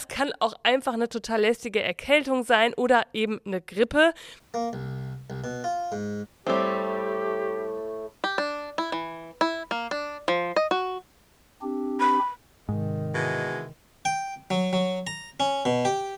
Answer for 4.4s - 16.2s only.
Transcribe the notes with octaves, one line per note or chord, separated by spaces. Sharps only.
A#3
C2
C2
B2
F4
G#2
A2 G3 A3 C4 G4
G4
D4
E4
E3
E4
A#3
D4
F3
D#5
F#4
C4 D4 G4
B5
G#2 C3 D#3
B2 E3 G#3
G5
F#3
F#3
A#5
C#4
B2
G4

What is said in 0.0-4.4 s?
Es kann auch einfach eine total lästige Erkältung sein oder eben eine Grippe.